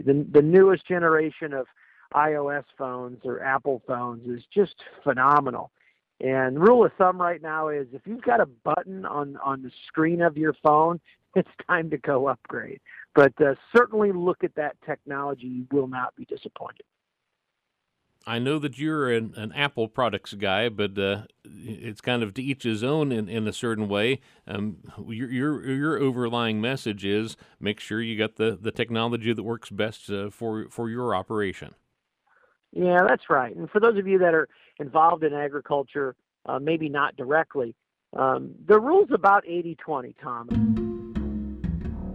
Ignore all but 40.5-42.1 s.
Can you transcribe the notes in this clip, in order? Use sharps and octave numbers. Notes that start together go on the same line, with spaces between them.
A2 A#3
F4
C#2 D#4
B1 E2
D1 C4